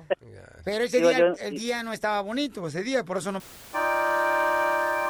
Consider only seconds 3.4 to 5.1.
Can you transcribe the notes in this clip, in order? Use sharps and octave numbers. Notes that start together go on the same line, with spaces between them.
D#4 F4 D5 G5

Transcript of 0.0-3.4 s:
Pero ese Iba día, yo- el día no estaba bonito, ese día, por eso no